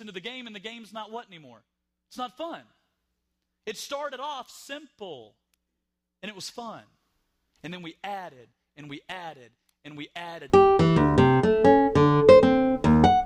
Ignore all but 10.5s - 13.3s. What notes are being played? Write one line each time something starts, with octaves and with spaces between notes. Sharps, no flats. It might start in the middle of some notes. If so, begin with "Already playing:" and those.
G4
E3
D2
C3
A3
C#4
D3
C5
C4
D#2
F#5